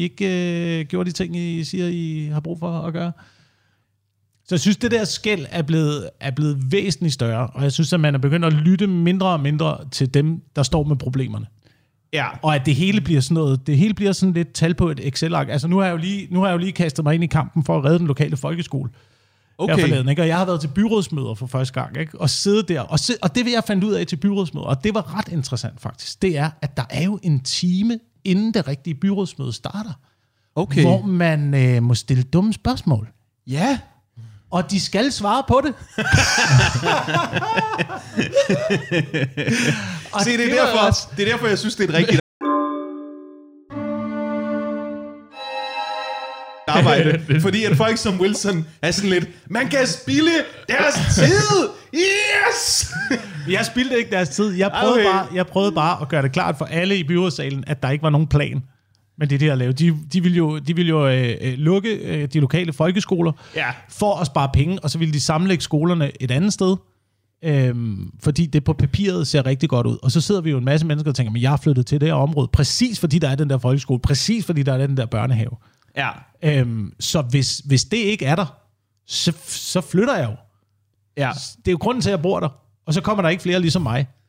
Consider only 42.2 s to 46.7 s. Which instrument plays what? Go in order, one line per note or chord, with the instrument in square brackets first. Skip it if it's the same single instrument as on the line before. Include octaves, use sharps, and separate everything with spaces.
[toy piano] D4 F#4 G#4 D5 D#6
[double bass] A3 D4
[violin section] C5 D#5 G5 G#5 A#5 E6